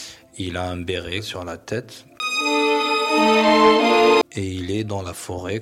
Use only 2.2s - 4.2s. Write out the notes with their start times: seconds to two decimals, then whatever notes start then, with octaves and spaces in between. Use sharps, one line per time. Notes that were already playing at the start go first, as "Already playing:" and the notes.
Already playing: D#6
2.41 D4 A4
2.76 D#6
3.11 A3 D#4 A4
3.45 C6
3.79 A#3 D4 F4 A4 D#6